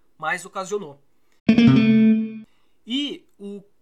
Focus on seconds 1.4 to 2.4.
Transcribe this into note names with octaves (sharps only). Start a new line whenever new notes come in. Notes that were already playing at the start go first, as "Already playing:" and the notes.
A3
A#3
C3
A3